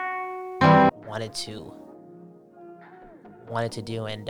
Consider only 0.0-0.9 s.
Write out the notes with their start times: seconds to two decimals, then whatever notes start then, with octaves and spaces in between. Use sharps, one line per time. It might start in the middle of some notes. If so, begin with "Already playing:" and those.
Already playing: F#4
0.61 E3 G3 C4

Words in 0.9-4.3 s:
wanted to wanted to do, and